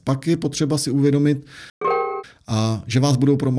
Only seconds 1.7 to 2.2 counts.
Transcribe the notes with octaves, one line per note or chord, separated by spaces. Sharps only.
G4 G#4 A#4 G5